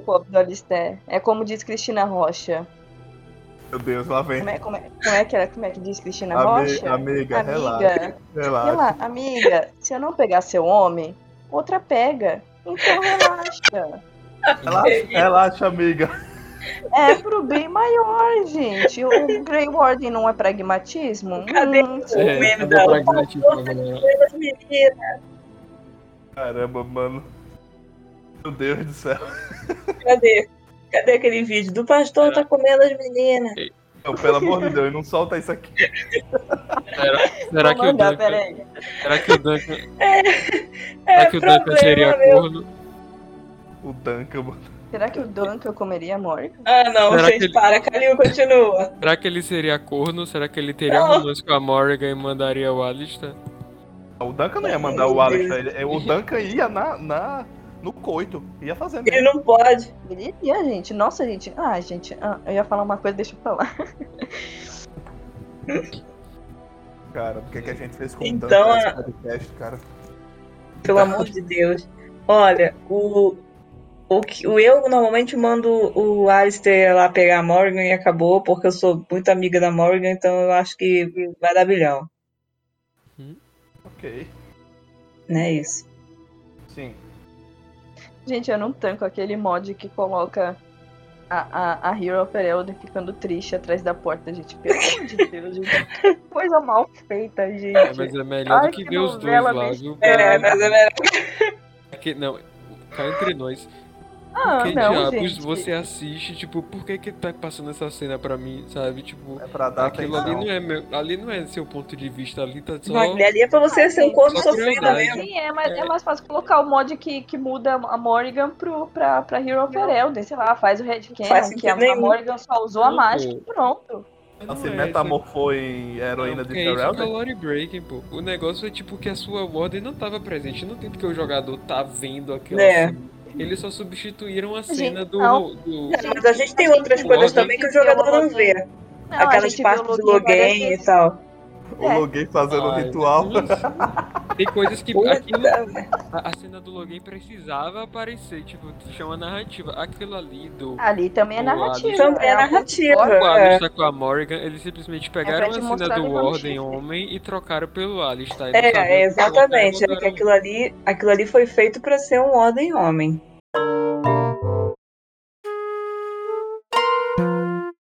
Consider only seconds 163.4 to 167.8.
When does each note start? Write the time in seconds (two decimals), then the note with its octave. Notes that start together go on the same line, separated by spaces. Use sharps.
163.54 D3 D4 A#4 D5 C6 E6
164.04 B2 A#3 G4 E5 B5
164.42 G2 C3 A4 B4
165.44 G#4
166.25 A4
166.73 A#4 B4 A#5 C6
167.18 F3 F4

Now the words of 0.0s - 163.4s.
pobre do Alistair. É como diz Cristina Rocha. Meu Deus, lá vem. Como é, como é, como é, que, ela- como é que diz Cristina Ami- Rocha? amiga, relaxa. Amiga, Relaxa. Rela- amiga, se eu não pegar seu homem, outra pega. Então relaxa. Relaxa, relaxa, amiga. É pro bem maior, gente. O Grey Warden não é pragmatismo? Cadê Hum, o É, meme cadê da o pragmatismo agora? Caramba, mano. Meu Deus do céu. Cadê? Cadê aquele vídeo? Do pastor tá comendo as meninas. Não, pelo amor de Deus, não solta isso aqui. Será, será que o mandar, Duncan, peraí. será que o Duncan, É será que o Duncan seria meu. corno? O Duncan, mano. Será que o Duncan comeria a Morgan? Ah, não, Será gente, ele- para. Calil, continua. Será que ele seria corno? Será que ele teria Não. romance com a Morgan e mandaria o Alistair? O Duncan não ia mandar o Alistair. ele- O Duncan ia na, na, no coito. Ia fazendo. Ele não pode. Ele ia, gente. Nossa, gente. Ah, gente. ah, eu ia falar uma coisa, deixa eu falar. Cara, o que, que a gente fez com Então, o Duncan a- nesse podcast, cara? Pelo amor de Deus. Olha, o, o, que- o eu normalmente mando o Alistair lá pegar a Morgan e acabou, porque eu sou muito amiga da Morgan, então eu acho que vai dar bilhão. Ok. Né, isso. Sim. Gente, eu não tanco aquele mod que coloca a, a, a Hero of Elden ficando triste atrás da porta, gente. Pelo amor de Deus, gente. Que Coisa mal feita, gente. É, mas é melhor Ai, do que, que ver os dois lá, viu? É, mas é melhor. Porque, não, cá entre nós. Ah, que não, diabos gente. você assiste, tipo, por que que tá passando essa cena pra mim, sabe? Tipo, É pra dar aquilo atenção. ali não é meu, ali não é seu ponto de vista, ali tá só... Não, ali é pra você ser um corno crueldade. mesmo. Sim, é, mas é. É. mais fácil colocar o mod que, que muda a Morrigan pro, pra, pra Hero of Elden, sei lá, faz o Red Faz Cannon, que a, a. Morrigan só usou a mágica e pronto. Assim, é, metamorfou em heroína de Porque aí fica Ferelden? lore breaking, pô. O negócio é tipo que a sua ordem não tava presente, não tem porque o jogador tá vendo aquela É. cena. Eles só substituíram a cena do, não. do- Não, mas a gente tem outras coisas também que o jogador não vê. Não, Aquelas gente partes de o login e tal. O É. Loguei fazendo o ritual. Tem coisas que aquilo, a, a cena do login precisava aparecer, tipo, chama narrativa. Aquilo ali do Ali também é narrativa. Também é narrativa. o É. Alistair com a Morgan, eles simplesmente pegaram te a cena do Ordem. Homem e trocaram pelo Alistair. É, é exatamente. É aquilo ali, aquilo ali foi feito pra ser um ordem homem.